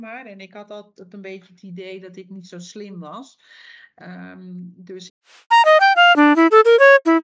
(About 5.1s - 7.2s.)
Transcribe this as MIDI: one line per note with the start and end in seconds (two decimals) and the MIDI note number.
5.50 5.64 82
5.65 5.78 75
5.80 5.93 79
5.96 6.15 77
6.16 6.35 62
6.36 6.47 64
6.51 6.60 69
6.65 6.78 70
6.79 6.96 73
7.06 7.17 64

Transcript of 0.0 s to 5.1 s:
maar. En ik had altijd een beetje het idee dat ik niet zo slim was. Um, dus